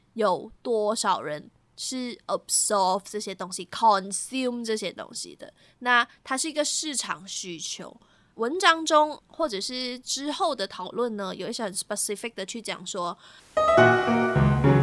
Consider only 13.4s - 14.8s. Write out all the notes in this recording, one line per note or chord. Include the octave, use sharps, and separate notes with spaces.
D#5
E5
A#2 F#4 F#5
A#3
C#2
C#3 F#3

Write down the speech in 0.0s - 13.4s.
有多少人是 absorb 这些东西，consume 这些东西的。那它是一个市场需求。文章中或者是之后的讨论呢，有一些很 specific 的去讲说。